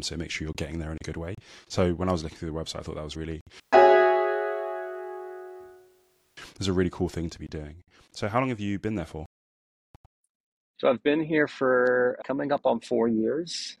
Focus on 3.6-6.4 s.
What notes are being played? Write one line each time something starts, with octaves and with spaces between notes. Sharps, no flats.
F#4 G#4 C#5 E5 G#5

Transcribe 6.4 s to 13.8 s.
was a really cool thing to be doing. So how long have you been there for? So I've been here for coming up on four years.